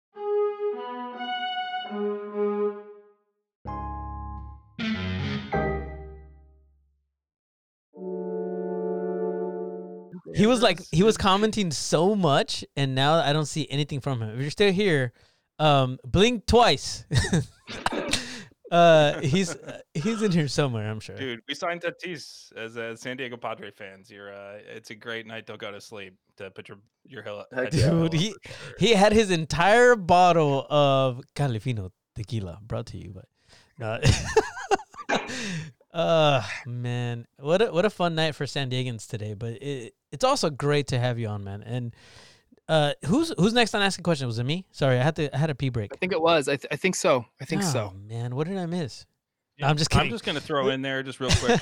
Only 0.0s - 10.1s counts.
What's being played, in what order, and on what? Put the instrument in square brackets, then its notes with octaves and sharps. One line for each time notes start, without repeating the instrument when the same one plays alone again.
[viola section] G#4
B3
F#5
G#3
G#3
[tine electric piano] C#2 G#2 G#5 C6
[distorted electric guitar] A3 A#3
F#2
C#3 G#3
[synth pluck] C#2 D#3 G4 D#5 G5 B6
[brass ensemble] F#3 D4 F4 A4